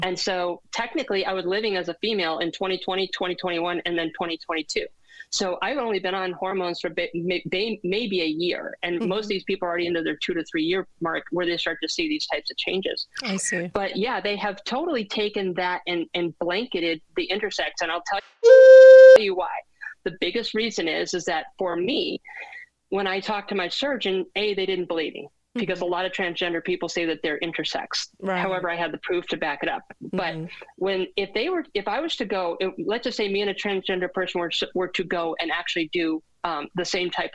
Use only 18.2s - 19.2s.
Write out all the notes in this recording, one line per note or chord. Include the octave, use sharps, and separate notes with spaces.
A#4
C5